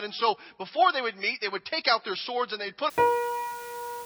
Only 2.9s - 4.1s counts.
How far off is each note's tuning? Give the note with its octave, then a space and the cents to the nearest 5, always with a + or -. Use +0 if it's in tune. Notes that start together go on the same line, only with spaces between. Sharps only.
A#4 +45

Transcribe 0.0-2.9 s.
And so before they would meet, they would take out their swords and they'd put